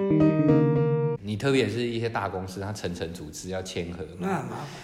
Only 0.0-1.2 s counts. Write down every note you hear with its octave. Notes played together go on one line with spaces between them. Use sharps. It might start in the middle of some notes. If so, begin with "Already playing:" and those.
Already playing: G3
D#3
D#4
D#3
D3
C#3 A#3
A#3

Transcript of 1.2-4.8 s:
你特别是一些大公司，它层层组织要签合嘛，那麻烦。